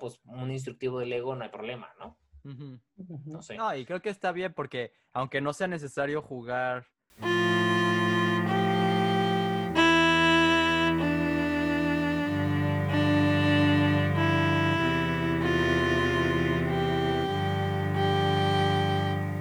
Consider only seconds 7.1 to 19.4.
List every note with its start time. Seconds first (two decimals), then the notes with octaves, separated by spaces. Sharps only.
7.22 A2 F3 F4
8.48 G4
9.75 E2 E3 E4
11.00 D4
12.27 G2 D3 F3
12.90 D4
14.16 E4
14.79 E2 C3 E3
15.42 F4
16.68 G4
17.32 G2 D3 F3
17.94 G4